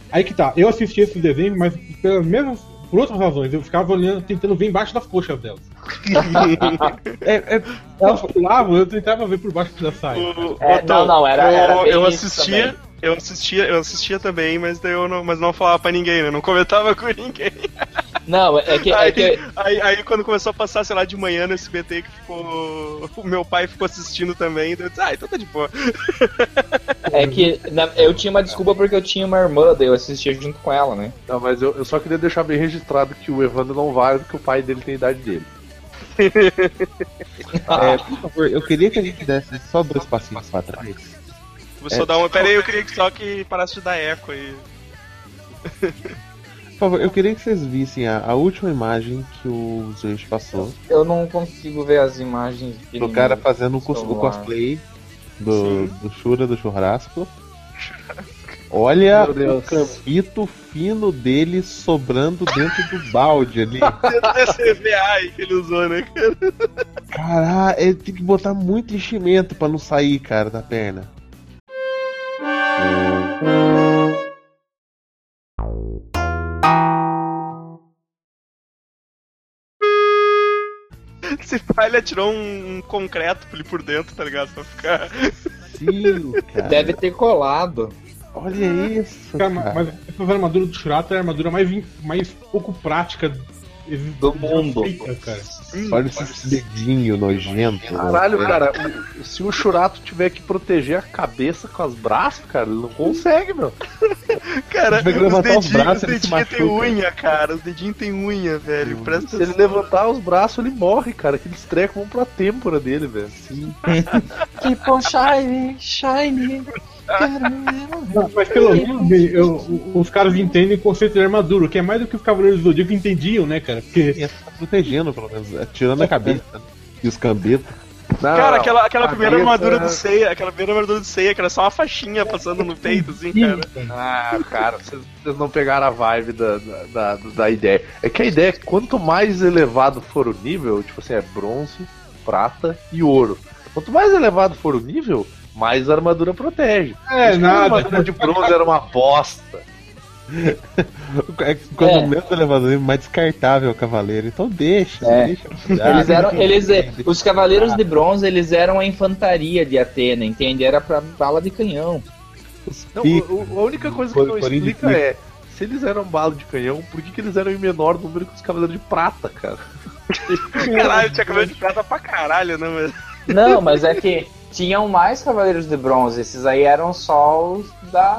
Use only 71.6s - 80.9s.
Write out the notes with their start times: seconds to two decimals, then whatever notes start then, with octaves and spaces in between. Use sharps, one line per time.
71.72 C5
72.43 D4 C#5 G5
72.79 F#2
73.42 D#3 C4 F4 C5
73.75 C#5
75.58 A1
76.14 E2 F4
76.63 E3 E4 F#4 G5 A#5 D#6
79.82 G#4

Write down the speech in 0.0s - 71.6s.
Aí que tá, eu assisti esse desenho, mas pelas mesmas. Por outras razões, eu ficava olhando, tentando ver embaixo das coxas delas. é, é, elas pulavam, eu tentava ver por baixo da saia. É, Tom, não, não, era- eu, era eu assistia, também. Eu assistia, eu assistia também, mas daí eu não, mas não falava pra ninguém, né? Não comentava com ninguém. Não, é que. É Aí, que aí, aí quando começou a passar, sei lá, de manhã no SBT que ficou. O meu pai ficou assistindo também, daí eu disse, ah, então tá de boa. É que na- eu tinha uma desculpa porque eu tinha uma irmã, daí eu assistia junto com ela, né? Não, mas eu, eu só queria deixar bem registrado que o Evandro não vale porque o pai dele tem a idade dele. É, por favor, eu queria que a gente desse só dois passinhos pra trás. Vou só dar uma. Pera aí, eu queria que só que parasse de dar eco aí. Por favor, eu queria que vocês vissem a, a última imagem que o Zeus passou. Eu não consigo ver as imagens de Do cara fazendo o, cos- o celular. cosplay do, do Shura do churrasco. Olha o campito fino dele sobrando dentro do balde ali. CVA aí que ele usou, né, cara? Caralho, ele tem que botar muito enchimento pra não sair, cara, da perna.